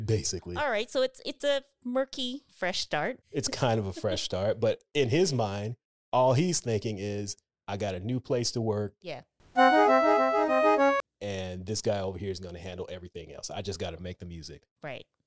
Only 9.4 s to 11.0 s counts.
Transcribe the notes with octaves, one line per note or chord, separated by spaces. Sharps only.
C4 F#5
D#4 G#4
C4 E5
D#4 G#4
C4
D#4 G#4
C4 D#5
D#4 G#4
C#4 C#5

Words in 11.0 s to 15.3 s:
and this guy over here is going to handle everything else. I just got to make the music. Right.